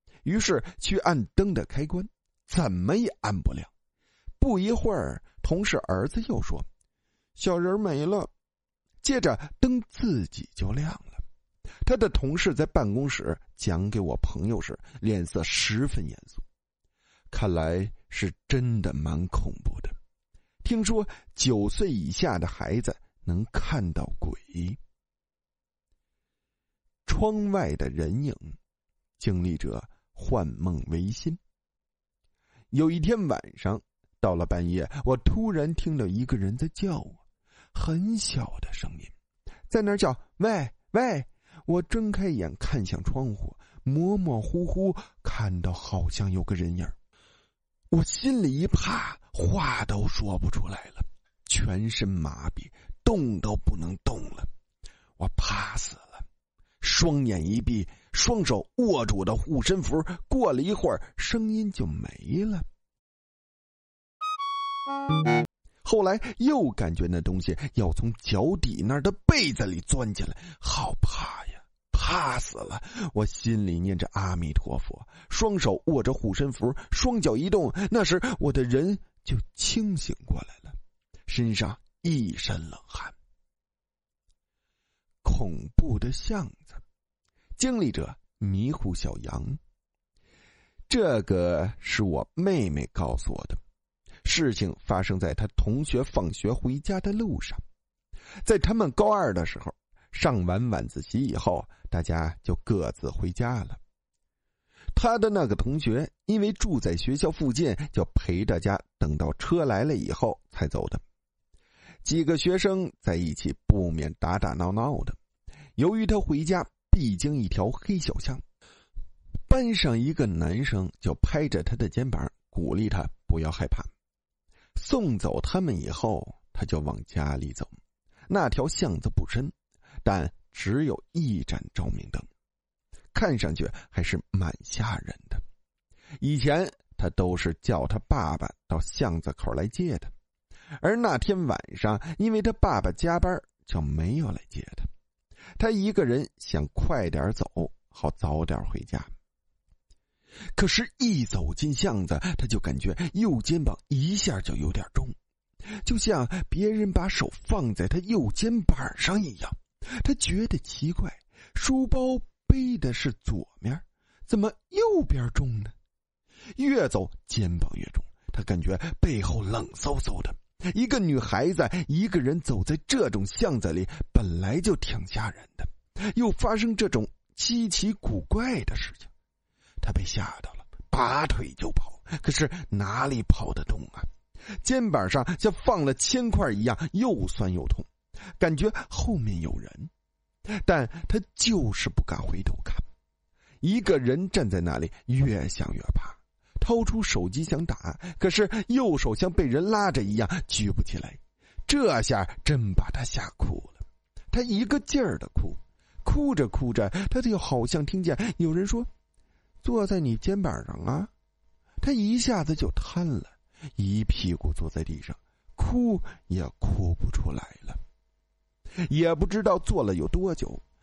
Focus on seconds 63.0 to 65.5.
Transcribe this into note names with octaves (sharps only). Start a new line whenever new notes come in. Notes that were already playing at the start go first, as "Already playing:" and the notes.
D#6
C#6
C#4
D#3 D6
A#2 F#5